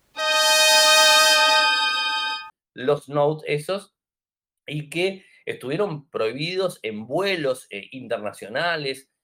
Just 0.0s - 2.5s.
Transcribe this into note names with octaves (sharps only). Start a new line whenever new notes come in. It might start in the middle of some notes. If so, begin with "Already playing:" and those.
D#5 A5 D#6 G6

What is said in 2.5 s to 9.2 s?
los Note esos y que estuvieron prohibidos en vuelos eh, internacionales,